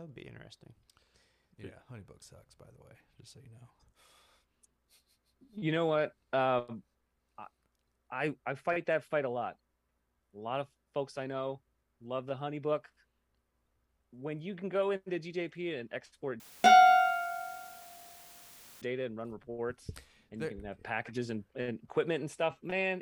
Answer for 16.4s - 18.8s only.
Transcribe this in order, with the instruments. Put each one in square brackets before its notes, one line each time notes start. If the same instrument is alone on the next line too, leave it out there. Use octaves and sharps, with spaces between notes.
[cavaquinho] F5 F#5